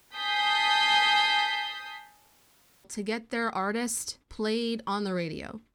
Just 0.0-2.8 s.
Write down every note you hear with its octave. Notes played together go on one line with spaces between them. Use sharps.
G#5 A5 D#6 G6 B6 C7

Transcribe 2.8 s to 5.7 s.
To get their artist played on the radio,